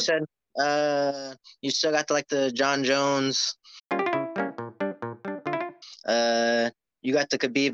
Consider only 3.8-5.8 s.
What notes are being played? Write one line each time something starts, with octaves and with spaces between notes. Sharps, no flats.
G3 A#3 C#4 F4
G4
F4
C#3 E4
G3 A#3 C#4
A#2
G3 D4
A#2
G3 D4
D3 F4
E4
F4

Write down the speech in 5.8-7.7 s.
Uh, you got the Khabib.